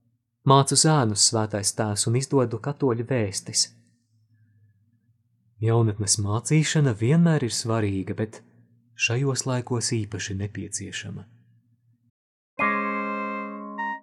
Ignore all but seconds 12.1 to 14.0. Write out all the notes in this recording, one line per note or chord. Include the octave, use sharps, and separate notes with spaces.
G#3 C#4 C5 D6 C7 D#7
A#5